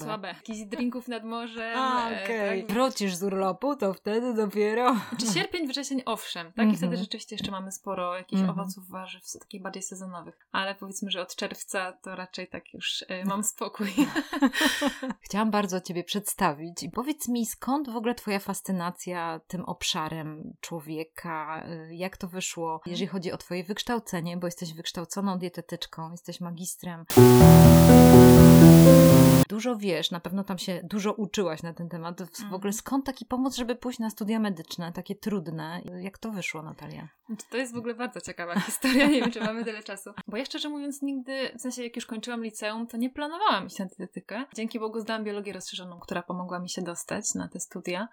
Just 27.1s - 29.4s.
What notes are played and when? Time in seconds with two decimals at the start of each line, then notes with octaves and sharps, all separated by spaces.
27.17 B2
27.41 E2
27.65 E2
27.89 B3
28.13 B2
28.37 E2
28.61 E3
28.86 C4
29.10 C3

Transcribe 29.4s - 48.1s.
dużo wiesz, na pewno tam się dużo uczyłaś na ten temat. W ogóle mhm. skąd taki pomysł, żeby pójść na studia medyczne, takie trudne? Jak to wyszło, Natalia? To jest w ogóle bardzo ciekawa historia, nie wiem, czy mamy tyle czasu. Bo ja szczerze mówiąc nigdy, w sensie jak już kończyłam liceum, to nie planowałam iść na dietetykę. Dzięki Bogu zdałam biologię rozszerzoną, która pomogła mi się dostać na te studia.